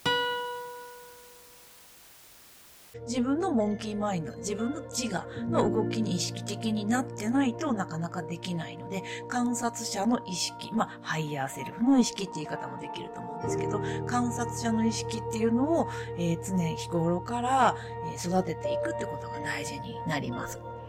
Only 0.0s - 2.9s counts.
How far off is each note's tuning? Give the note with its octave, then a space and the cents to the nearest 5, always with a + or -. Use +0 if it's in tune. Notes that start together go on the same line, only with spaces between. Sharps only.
B4 -20